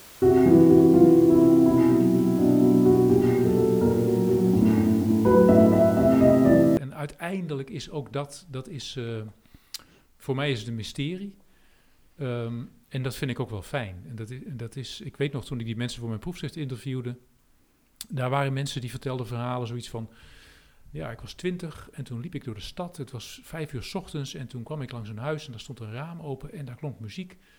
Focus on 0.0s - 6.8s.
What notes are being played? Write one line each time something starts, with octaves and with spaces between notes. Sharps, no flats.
C3 F#4
E3
C3 F#4
E3 F4
C3
E4
C3
B2 E4
F#3
F#3
B2 D4
F#3
B2 F#4
A#2 G4
F#3
A4
F#3
A#2 A#4
F#3
F#3
A2
A2
A2
F#3 B4
A2 E5
A2 E5
C3 E5
C3 D#5
E3 D5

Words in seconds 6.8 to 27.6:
En uiteindelijk is ook dat, dat is, eh, voor mij is het een mysterie. Ehm, en dat vind ik ook wel fijn. En dat is, en dat is, ik weet nog toen ik die mensen voor mijn proefschrift interviewde, daar waren mensen die vertelden verhalen zoiets van, ja, ik was twintig en toen liep ik door de stad. Het was vijf uur 's ochtends en toen kwam ik langs een huis en daar stond een raam open en daar klonk muziek.